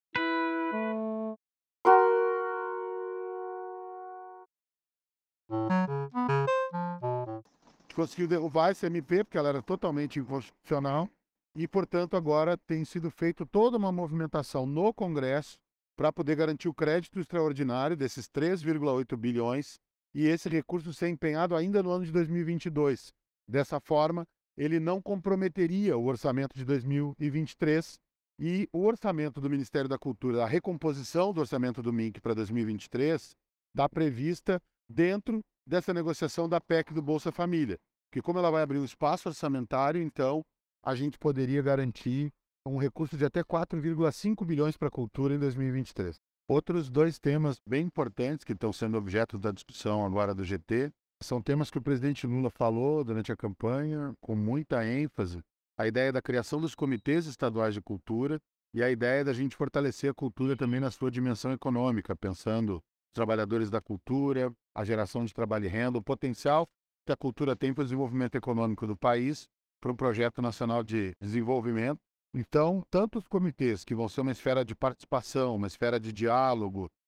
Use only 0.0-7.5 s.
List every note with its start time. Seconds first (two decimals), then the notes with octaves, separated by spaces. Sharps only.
0.16 E4 B4
0.72 A3
1.85 F#4 A#4 C6
5.51 A2
5.69 F#3
5.87 C#3
6.14 B3
6.28 C#3
6.47 C5
6.73 F3
7.02 B2
7.26 A2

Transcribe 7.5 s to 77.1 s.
Conseguiu derrubar essa MP porque ela era totalmente inconstitucional e, portanto, agora tem sido feita toda uma movimentação no Congresso para poder garantir o crédito extraordinário desses 3,8 bilhões e esse recurso ser empenhado ainda no ano de 2022. Dessa forma, ele não comprometeria o orçamento de 2023 e o orçamento do Ministério da Cultura, a recomposição do orçamento do MINC para 2023, está prevista dentro dessa negociação da PEC do Bolsa Família. Que como ela vai abrir um espaço orçamentário, então a gente poderia garantir um recurso de até 4,5 bilhões para a cultura em 2023. Outros dois temas bem importantes que estão sendo objeto da discussão agora do GT são temas que o presidente Lula falou durante a campanha com muita ênfase a ideia da criação dos comitês estaduais de cultura e a ideia da gente fortalecer a cultura também na sua dimensão econômica, pensando os trabalhadores da cultura, a geração de trabalho e renda, o potencial que a cultura tem para o desenvolvimento econômico do país, para um projeto nacional de desenvolvimento. Então, tanto os comitês, que vão ser uma esfera de participação, uma esfera de diálogo,